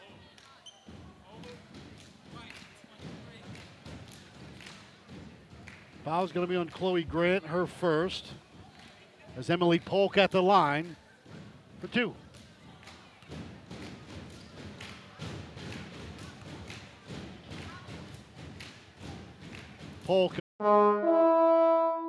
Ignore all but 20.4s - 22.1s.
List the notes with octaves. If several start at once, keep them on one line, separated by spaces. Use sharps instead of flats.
G#3
E4